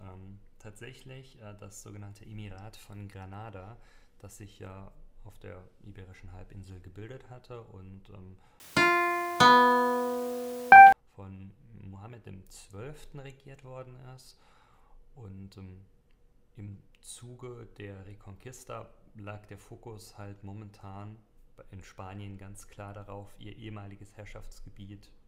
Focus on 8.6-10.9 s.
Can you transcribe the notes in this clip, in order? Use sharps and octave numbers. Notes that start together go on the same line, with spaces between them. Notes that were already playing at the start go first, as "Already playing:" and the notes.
F4
B3
G5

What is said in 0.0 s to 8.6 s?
Ähm, tatsächlich äh, das sogenannte Emirat von Granada, das sich ja auf der iberischen Halbinsel gebildet hatte und ähm,